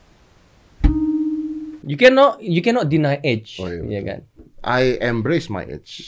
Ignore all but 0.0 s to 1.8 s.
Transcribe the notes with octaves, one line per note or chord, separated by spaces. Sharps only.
D4 D#4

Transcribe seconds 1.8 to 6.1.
You cannot you cannot deny age. Oh, iya, ya kan. I embrace my age.